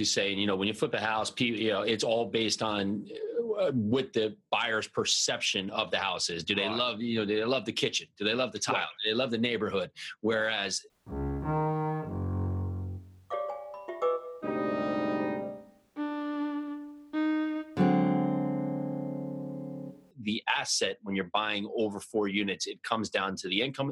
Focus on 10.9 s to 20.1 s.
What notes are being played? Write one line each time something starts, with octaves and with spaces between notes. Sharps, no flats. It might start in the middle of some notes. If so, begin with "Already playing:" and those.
C#2
D#3
F#1
G4 C#5 D5 F5 D6
C#5 G#5
B5
F4 G4 E5
G4 B4 D#5 G#5 D6 E6
D2 G#2 C3 G3 D#4
D4
D#4
D3 F#3 G#3 C4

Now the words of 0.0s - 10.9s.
saying, you know, when you flip a house, you know, it's all based on uh, what the buyer's perception of the house is. Do they right. love, you know, do they love the kitchen? Do they love the tile? Right. Do they love the neighborhood? Whereas